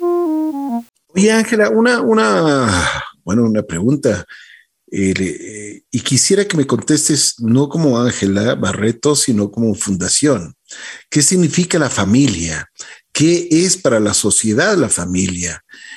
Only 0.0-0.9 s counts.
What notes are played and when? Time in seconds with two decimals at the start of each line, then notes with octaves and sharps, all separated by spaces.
0.01 F4
0.26 D#4
0.52 C#4
0.69 A#3